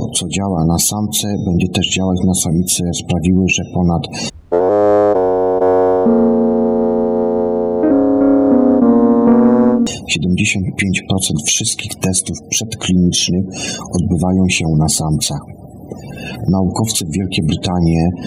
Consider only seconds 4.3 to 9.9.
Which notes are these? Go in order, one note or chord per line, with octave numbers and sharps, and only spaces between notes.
F2
F#2
G#2
F#2
F#2
F2 A#3
D#4
G#2 C#4
C#4
B3
A#2 A#3
B2 A#3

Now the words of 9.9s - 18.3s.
75% wszystkich testów przedklinicznych odbywają się na samcach. Naukowcy w Wielkiej Brytanii